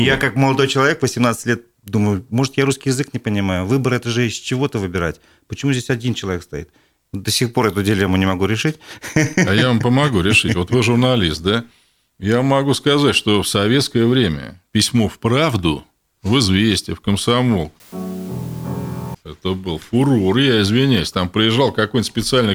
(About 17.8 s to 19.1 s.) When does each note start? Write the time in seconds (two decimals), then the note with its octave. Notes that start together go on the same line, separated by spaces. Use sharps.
17.92 F#2 F#3 A3 F#4
18.27 E1 E2 B2
18.63 F#1 E2 B2 F#3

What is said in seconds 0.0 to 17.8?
я, как молодой человек, 18 лет, думаю, может, я русский язык не понимаю. Выборы– это же из чего-то выбирать. Почему здесь один человек стоит? До сих пор эту дилемму не могу решить. А я вам помогу решить. Вот вы журналист, да? Я могу сказать, что в советское время письмо в правду в «Известия», в «Комсомол».